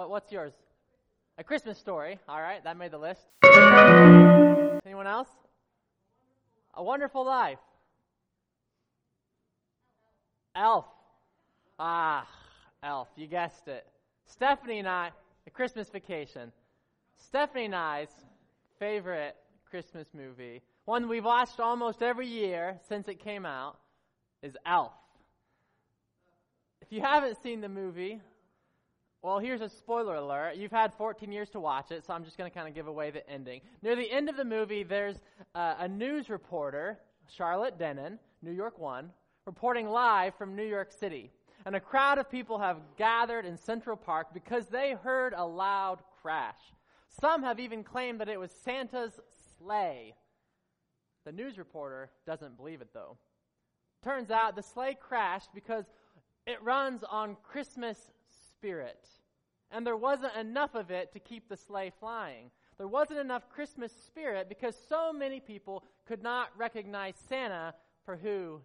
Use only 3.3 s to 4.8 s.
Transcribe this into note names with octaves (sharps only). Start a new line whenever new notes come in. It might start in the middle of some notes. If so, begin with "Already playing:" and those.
C#5
G#3 D5
B3
D#5
F3
D4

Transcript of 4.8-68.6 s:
Anyone else? A Wonderful Life. Elf. Ah, Elf. You guessed it. Stephanie and I, a Christmas vacation. Stephanie and I's favorite Christmas movie, one we've watched almost every year since it came out, is Elf. If you haven't seen the movie, well, here's a spoiler alert. You've had 14 years to watch it, so I'm just going to kind of give away the ending. Near the end of the movie, there's uh, a news reporter, Charlotte Dennen, New York One, reporting live from New York City. And a crowd of people have gathered in Central Park because they heard a loud crash. Some have even claimed that it was Santa's sleigh. The news reporter doesn't believe it, though. Turns out the sleigh crashed because it runs on Christmas spirit. And there wasn't enough of it to keep the sleigh flying. There wasn't enough Christmas spirit because so many people could not recognize Santa for who